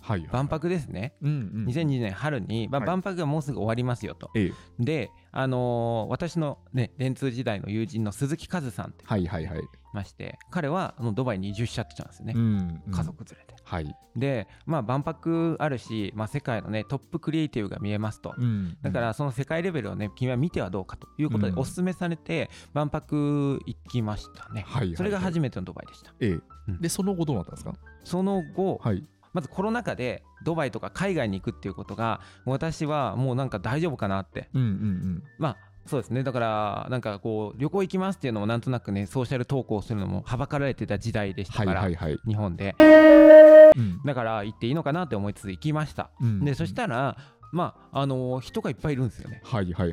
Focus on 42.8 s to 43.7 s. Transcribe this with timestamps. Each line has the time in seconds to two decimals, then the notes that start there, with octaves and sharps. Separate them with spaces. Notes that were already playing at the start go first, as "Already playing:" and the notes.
Already playing: D#4
42.89 D#5
43.08 D5
43.26 D#5
43.45 D#5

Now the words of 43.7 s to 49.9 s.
うん。だから行っていいのかなって思いつつ行きました、うん。でそしたらまああの人がいっぱいいるんですよね。はいはいはい。